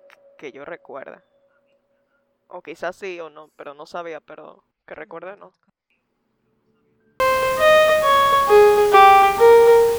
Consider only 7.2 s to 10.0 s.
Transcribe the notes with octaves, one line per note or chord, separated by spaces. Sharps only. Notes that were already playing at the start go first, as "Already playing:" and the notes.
Already playing: C5
D#5
C#5
G#4
G4
A#4